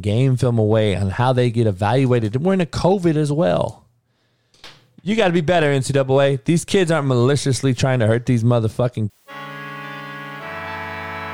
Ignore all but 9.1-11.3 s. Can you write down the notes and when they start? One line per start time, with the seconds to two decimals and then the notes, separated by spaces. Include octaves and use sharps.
9.27 D3 G#3 C#4 C#5
9.82 D5
10.39 F#2 E3 A3 C#4 E4
10.66 A5